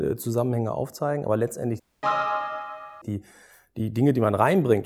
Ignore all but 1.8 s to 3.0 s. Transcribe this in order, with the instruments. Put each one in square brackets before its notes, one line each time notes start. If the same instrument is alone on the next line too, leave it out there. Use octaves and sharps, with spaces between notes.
[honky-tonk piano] D#5 G#5 C6 D6 E6 F6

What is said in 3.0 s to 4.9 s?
die die Dinge, die man reinbringt